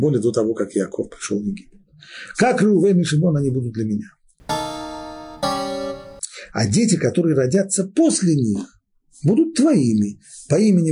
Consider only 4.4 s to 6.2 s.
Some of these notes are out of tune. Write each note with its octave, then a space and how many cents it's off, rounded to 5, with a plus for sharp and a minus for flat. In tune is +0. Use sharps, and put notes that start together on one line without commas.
A#3 -15 D#4 +0 A4 -10
G3 -5 C#4 -5 D5 +0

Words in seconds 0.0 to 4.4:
более до того, как Яков пришел в Египет. Как Рувен и Шимон они будут для меня.